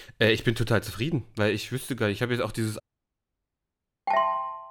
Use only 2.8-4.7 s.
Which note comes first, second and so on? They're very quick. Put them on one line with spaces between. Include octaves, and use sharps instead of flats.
G5 A5 E5 C6